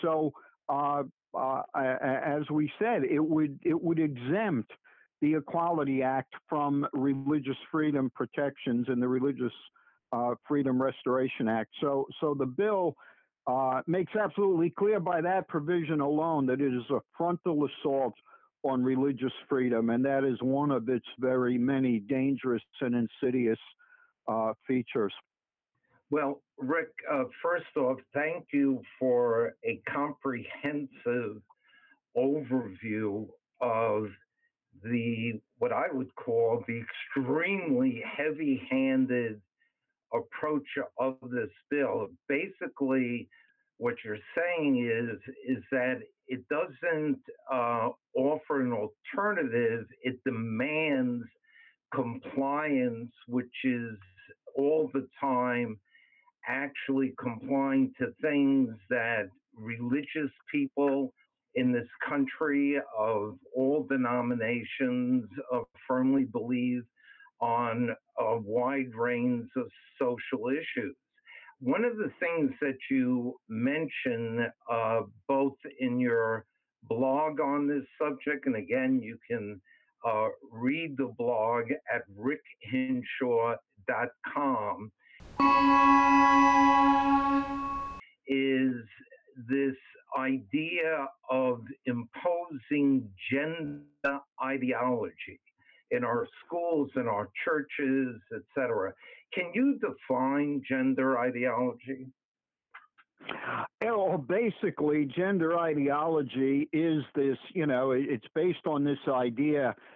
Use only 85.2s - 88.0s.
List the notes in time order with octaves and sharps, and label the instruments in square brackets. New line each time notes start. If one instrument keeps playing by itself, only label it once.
[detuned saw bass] C#4 [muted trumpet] G#5 [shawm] B5 [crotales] C#6 C#7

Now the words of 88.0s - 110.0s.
is this idea of imposing gender ideology in our schools, in our churches, etc. Can you define gender ideology? Well, basically, gender ideology is this, you know, it's based on this idea